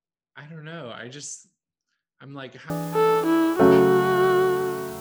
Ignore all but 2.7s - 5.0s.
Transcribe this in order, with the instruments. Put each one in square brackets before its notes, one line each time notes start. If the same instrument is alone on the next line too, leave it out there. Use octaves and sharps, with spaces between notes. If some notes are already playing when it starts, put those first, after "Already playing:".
Already playing: [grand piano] E3 D4 G#4
[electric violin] A4
E4
[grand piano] C#3 F#3 A3 [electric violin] F#4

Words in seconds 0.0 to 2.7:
I don't know. I just, I'm like,